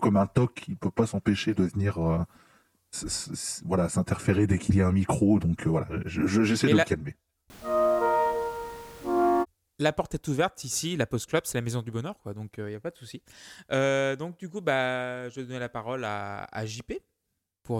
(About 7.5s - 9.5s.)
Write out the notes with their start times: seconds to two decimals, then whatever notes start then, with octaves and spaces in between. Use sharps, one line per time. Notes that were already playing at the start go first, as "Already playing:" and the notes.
7.64 A#3 F4 D#5
8.00 A#4
9.04 A#3 C#4 F4